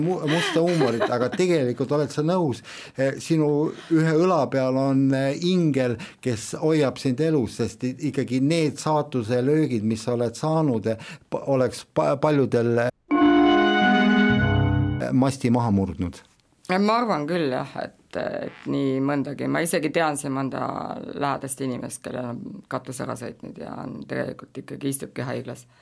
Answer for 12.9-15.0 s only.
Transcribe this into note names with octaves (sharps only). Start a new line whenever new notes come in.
G#3 D4 F4 F#5
G3 B3
C2 G2 C3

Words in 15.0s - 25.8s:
masti maha murdnud. Ma arvan küll jah, et et, et nii mõndagi, ma isegi tean siin mõnda lähedast inimest, kellel on katus ära sõitnud ja on tegelikult ikkagi istubki haiglas.